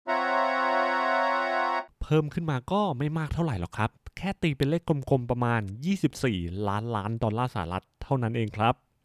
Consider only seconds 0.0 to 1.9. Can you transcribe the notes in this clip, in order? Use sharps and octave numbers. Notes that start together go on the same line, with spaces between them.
C4 F4 C#5 E5 F#5 A#5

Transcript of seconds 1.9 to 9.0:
เพิ่มขึ้นมาก็ไม่มากเท่าไหร่หรอกครับ แค่ตีเป็นเลขกลมๆ ประมาณ 24 ล้านล้านดอลลาร์สหรัฐเท่านั้นเองครับ